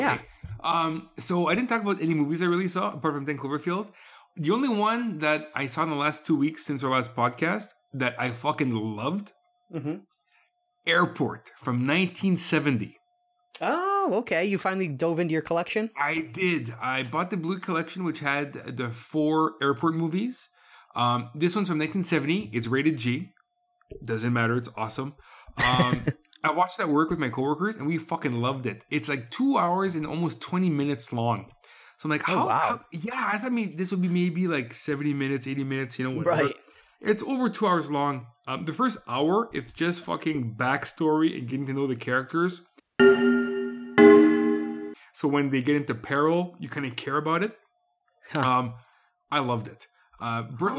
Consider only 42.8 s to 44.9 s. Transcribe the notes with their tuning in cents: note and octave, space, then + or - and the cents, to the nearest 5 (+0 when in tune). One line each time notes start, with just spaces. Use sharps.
B3 -30 G4 +0
A#3 +15 D#4 +0 G#4 -20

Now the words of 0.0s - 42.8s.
Yeah. Um, so I didn't talk about any movies I really saw apart from Ten Cloverfield. The only one that I saw in the last two weeks since our last podcast that I fucking loved, Mm-hmm. Airport from 1970. Oh, okay. You finally dove into your collection. I did. I bought the Blue Collection, which had the four airport movies. Um, this one's from 1970. It's rated G. Doesn't matter. It's awesome. Um, I watched that work with my coworkers, and we fucking loved it. It's like two hours and almost 20 minutes long. So I'm like, Oh, how? wow. how- yeah, I thought maybe this would be maybe like 70 minutes, 80 minutes, you know, whatever. Right. It's over two hours long. Um, the first hour, it's just fucking backstory and getting to know the characters.